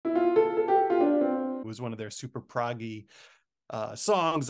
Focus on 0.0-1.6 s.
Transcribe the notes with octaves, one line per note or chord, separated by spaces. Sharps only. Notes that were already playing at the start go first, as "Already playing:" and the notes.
E4
F4
A4
A4
G4
F4
D4
C4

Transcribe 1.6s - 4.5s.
was one of their super proggy uh songs